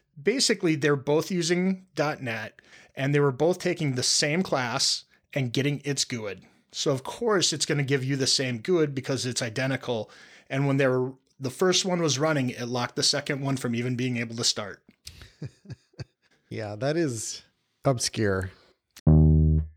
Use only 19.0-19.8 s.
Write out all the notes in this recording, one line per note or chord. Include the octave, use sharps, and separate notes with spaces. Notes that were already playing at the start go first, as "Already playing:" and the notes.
D#2